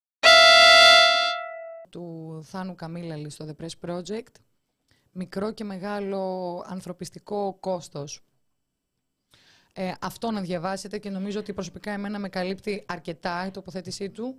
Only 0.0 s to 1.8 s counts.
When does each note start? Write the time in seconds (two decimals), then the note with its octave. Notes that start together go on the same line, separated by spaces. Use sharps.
0.24 E5 F5